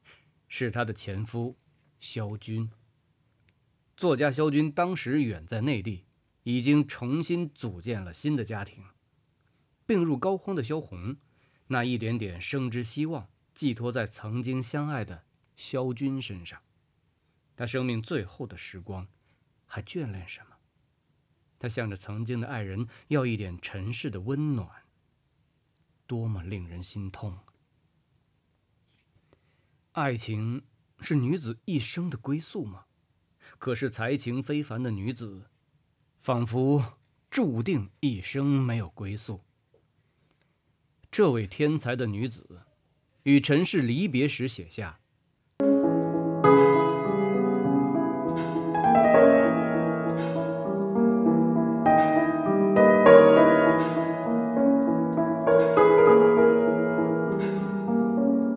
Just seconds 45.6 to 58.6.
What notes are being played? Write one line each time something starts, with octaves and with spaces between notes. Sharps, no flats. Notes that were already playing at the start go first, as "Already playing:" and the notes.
Already playing: G#3 C#4
E3
E3
C#3 G#4 B4
E4
G3
B3
C#3
E4
E3
E3
G#5
A#3 G5
E5
D#5
C#4 A#4 C#5
E3
E3
E3
E4
G3
A#3
E3
E4
D#3 D#5 G5
E4
G3
A#3 B4 D#5
D#3 A#4 C#5
E4 B4 D#5
E3
E4
A#3
C#4
E3
E4
E3 A#4 C#5
E3 G#4 B4
A#4
A#3 G#4 B4
E4 A#4
E3
E3
G3
G3
A#3
C#4